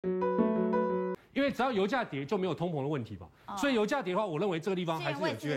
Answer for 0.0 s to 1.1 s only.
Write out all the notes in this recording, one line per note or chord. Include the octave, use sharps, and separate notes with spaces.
F#3
B4
A3
F#3
B4
F#3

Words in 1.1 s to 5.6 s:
因为只要油价跌，就没有通膨的问题吧。所以油价跌的话，我认为这个地方还是有机会。